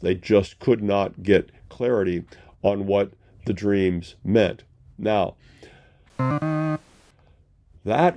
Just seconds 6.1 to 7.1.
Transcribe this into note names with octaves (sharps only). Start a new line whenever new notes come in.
C3
D3
D#3